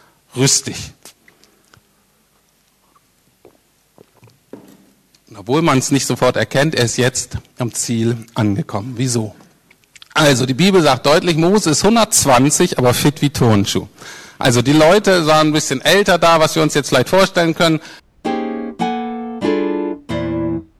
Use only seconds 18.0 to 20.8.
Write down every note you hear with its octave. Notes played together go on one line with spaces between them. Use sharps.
A#3 C#4 D#4 G4 G#4 C5
A#3 A4 B4 F#5 G#5
G3 D4 E4 F4 G#4 A4
E2 A#2 E3 E4 C5 D5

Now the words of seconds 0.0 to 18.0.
rüstig. obwohl man es nicht sofort erkennt, er ist jetzt am Ziel angekommen. Wieso? Also, die Bibel sagt deutlich, Mose ist 120, aber fit wie Turnschuh. Also die Leute waren ein bisschen älter da, was wir uns jetzt vielleicht vorstellen können.